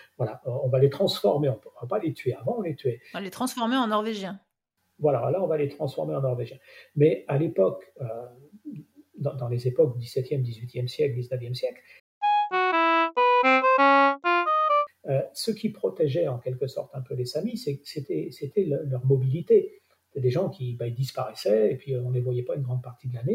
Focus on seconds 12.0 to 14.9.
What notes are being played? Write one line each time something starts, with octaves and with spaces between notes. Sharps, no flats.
G#5
F#4
E4
B4
C4
C5
C#4
F4
D#5
D5